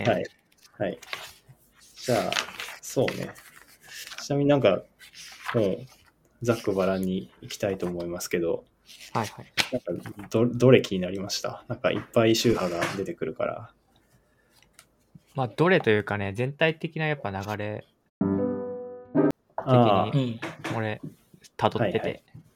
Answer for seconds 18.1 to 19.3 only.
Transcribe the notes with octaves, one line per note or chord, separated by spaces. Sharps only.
G2
B3
D#3 C4 D4 D#4 G4 G#4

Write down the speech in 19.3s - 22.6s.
的俺、辿ってて、はいはい